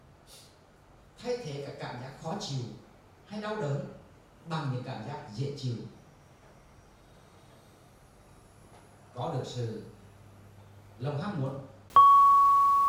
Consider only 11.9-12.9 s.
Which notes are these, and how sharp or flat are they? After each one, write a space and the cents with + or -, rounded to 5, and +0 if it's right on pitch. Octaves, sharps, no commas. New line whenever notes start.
C#6 +15